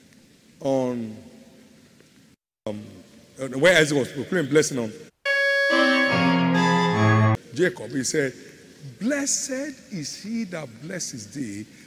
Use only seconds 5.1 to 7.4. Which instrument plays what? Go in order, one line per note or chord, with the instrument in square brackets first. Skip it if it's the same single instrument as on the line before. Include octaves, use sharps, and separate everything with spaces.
[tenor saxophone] C#5
[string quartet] C4 E4 D5
[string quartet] C3 A#3 [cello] F3
[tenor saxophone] G#4 [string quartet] A5 B5
[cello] A2 [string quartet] C#6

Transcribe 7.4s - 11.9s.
Jacob, he said, Blessed is he that blesses thee,